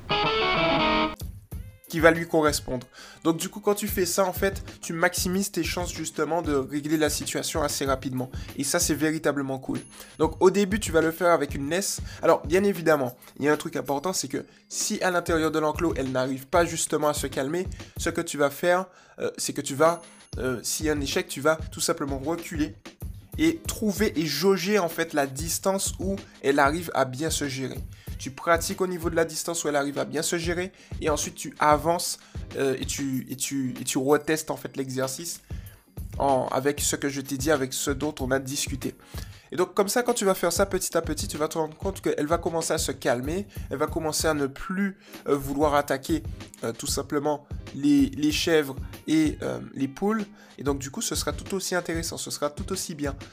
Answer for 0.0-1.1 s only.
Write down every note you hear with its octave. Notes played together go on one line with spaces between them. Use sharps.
D#3 G#4
A4
A3
F#4
D#3 E4
C#4
A3 D#4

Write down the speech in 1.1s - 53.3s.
qui va lui correspondre. Donc du coup, quand tu fais ça, en fait, tu maximises tes chances justement de régler la situation assez rapidement. Et ça, c'est véritablement cool. Donc au début, tu vas le faire avec une laisse. Alors, bien évidemment, il y a un truc important, c'est que si à l'intérieur de l'enclos, elle n'arrive pas justement à se calmer, ce que tu vas faire, euh, c'est que tu vas, euh, s'il y a un échec, tu vas tout simplement reculer et trouver et jauger en fait la distance où elle arrive à bien se gérer tu pratiques au niveau de la distance où elle arrive à bien se gérer, et ensuite tu avances euh, et, tu, et, tu, et tu retestes en fait l'exercice avec ce que je t'ai dit, avec ce dont on a discuté. Et donc comme ça, quand tu vas faire ça petit à petit, tu vas te rendre compte qu'elle va commencer à se calmer, elle va commencer à ne plus euh, vouloir attaquer euh, tout simplement les, chèvres et les poules. Et donc du coup, ce sera tout aussi intéressant, ce sera tout aussi bien.